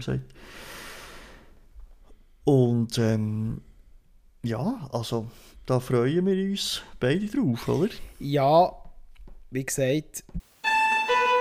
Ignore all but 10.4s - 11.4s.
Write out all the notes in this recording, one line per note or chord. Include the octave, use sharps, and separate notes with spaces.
A5
B4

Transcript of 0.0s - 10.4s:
gesagt. Und ähm, ja, also da freuen wir uns beide drauf, oder? Ja, wie gesagt,